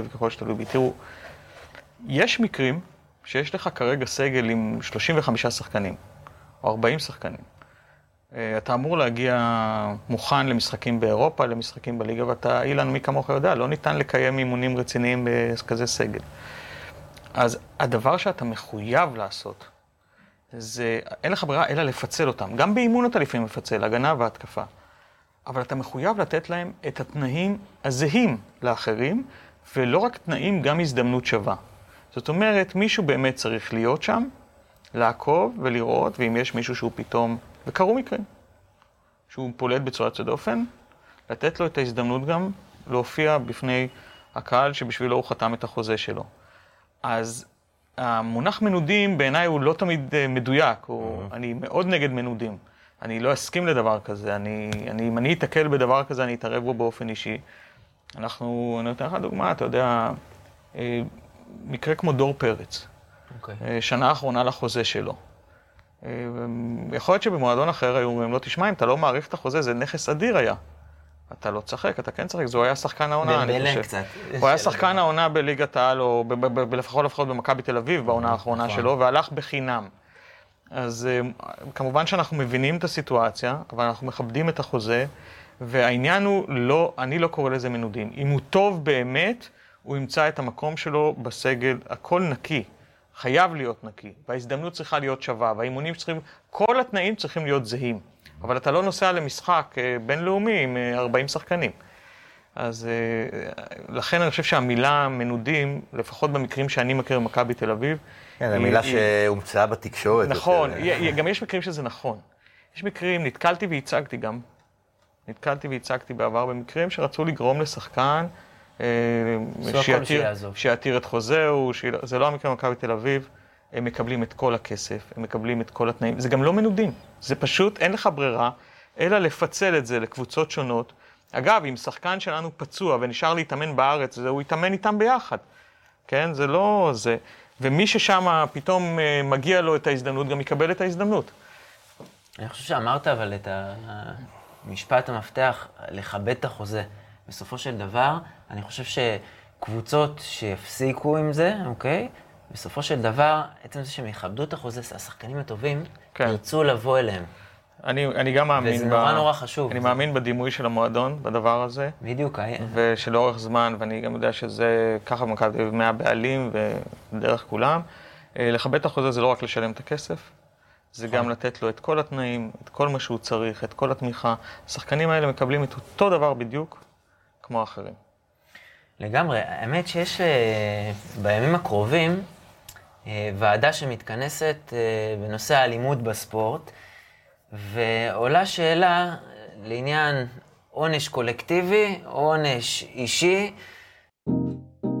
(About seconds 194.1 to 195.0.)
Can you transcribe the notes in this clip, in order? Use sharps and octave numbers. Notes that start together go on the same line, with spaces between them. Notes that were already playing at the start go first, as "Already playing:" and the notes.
F2 C3 G3 A#3 D#4
C3 G3 A#3 D#4